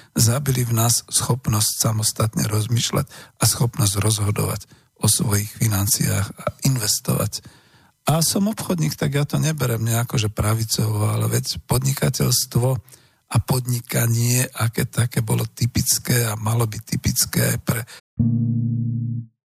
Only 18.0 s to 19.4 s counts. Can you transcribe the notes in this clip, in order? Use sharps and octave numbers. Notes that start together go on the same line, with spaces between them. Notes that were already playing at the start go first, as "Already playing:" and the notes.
A#2 D3 A3 A#3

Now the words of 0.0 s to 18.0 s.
zabili v nás schopnosť samostatne rozmýšľať a schopnosť rozhodovať o svojich financiách a investovať. A som obchodník, tak ja to neberem nejako, že pravicovo, ale veď podnikateľstvo a podnikanie, aké také bolo typické a malo byť typické aj pre